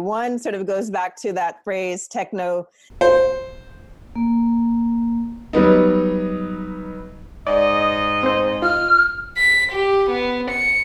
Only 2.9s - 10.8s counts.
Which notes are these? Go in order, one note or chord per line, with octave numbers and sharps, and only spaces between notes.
C5
A#3
F#3 G3 B3 D#4
G#2 D5 D#5
C4 C5
F4 F6
B6
G4
B3
C#7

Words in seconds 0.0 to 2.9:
One sort of goes back to that phrase, techno